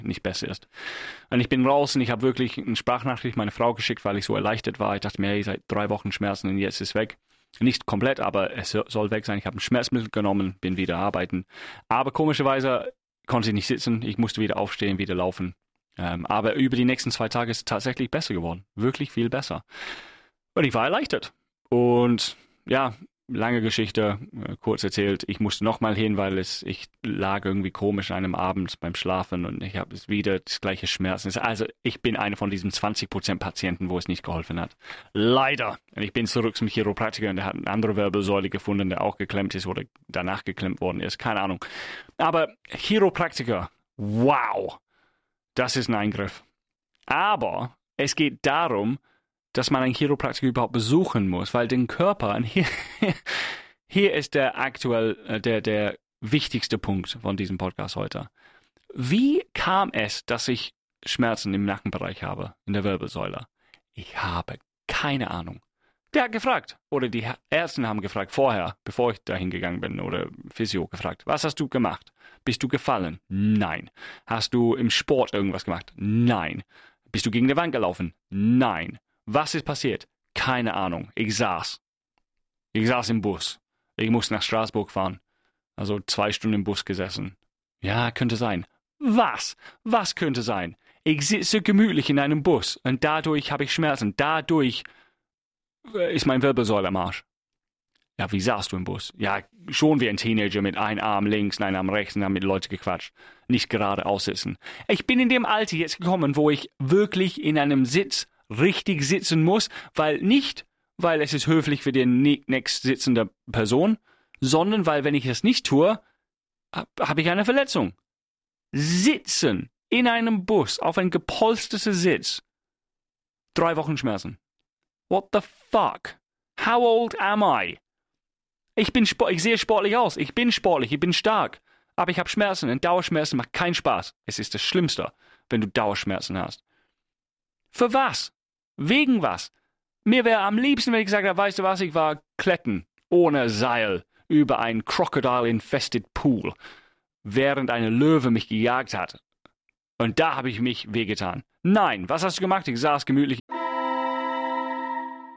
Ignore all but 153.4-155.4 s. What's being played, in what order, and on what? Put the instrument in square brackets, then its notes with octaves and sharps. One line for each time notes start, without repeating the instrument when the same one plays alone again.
[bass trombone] C4 [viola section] E4 [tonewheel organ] A#5